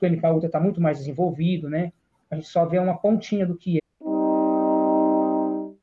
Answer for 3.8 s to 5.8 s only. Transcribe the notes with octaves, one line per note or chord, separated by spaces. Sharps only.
G3 C4 D#4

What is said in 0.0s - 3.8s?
que o MK Ultra está muito mais desenvolvido, né? A gente só vê uma pontinha do que